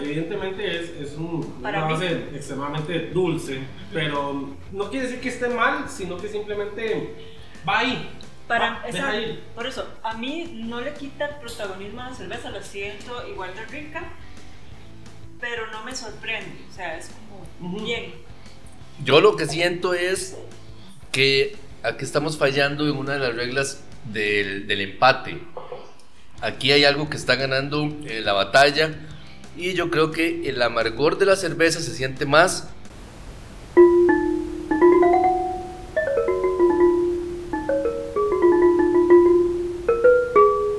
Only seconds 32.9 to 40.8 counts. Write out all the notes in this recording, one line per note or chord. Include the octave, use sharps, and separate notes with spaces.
F4
D#4
D#4
F4
F#4
F5
F#5
F#5
D#5
C#5
A#4
F#4
F#4
F4
D#4
F4
D#4
C#5
A#4
G#4
F#4
F4
D#4
F4
D#4
F4
F4
F#4
A#4
B4
G#4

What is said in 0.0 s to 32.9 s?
Evidentemente es, es un, una mí. base extremadamente dulce, pero no quiere decir que esté mal, sino que simplemente va ahí. Para, Va, esa- por eso, a mí no le quita el protagonismo a la cerveza, la siento igual de rica, pero no me sorprende, o sea, es como Ujú. bien. Yo lo que siento es que aquí estamos fallando en una de las reglas del, del empate. Aquí hay algo que está ganando eh, la batalla y yo creo que el amargor de la cerveza se siente más